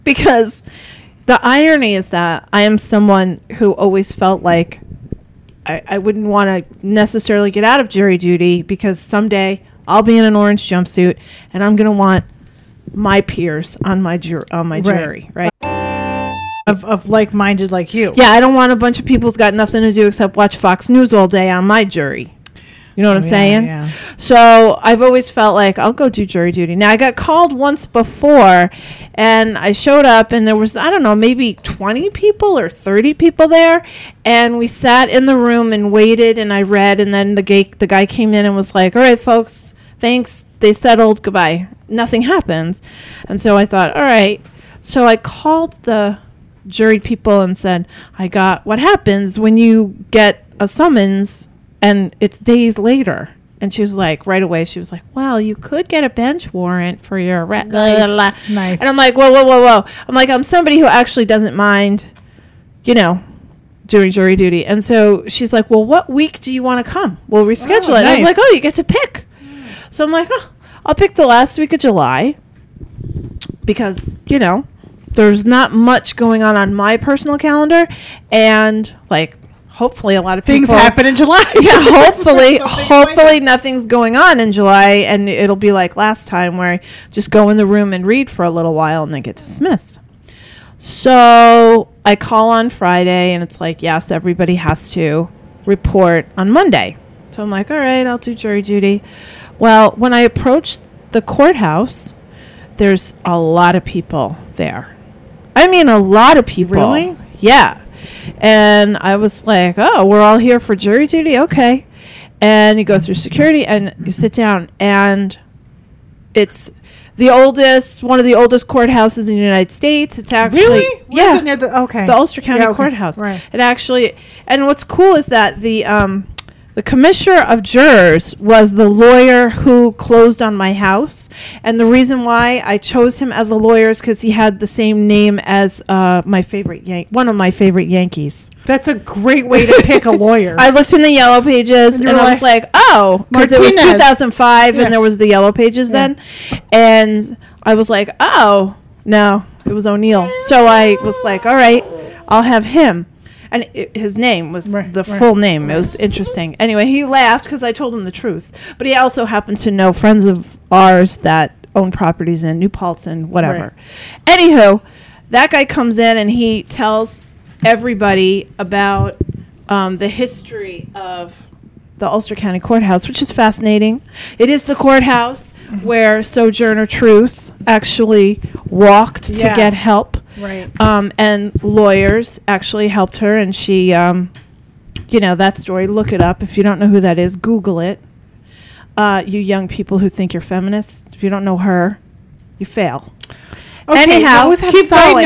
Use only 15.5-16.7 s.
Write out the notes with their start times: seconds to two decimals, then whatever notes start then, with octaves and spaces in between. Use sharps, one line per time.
15.63 C2 F#2 C4 D4 D#4 A5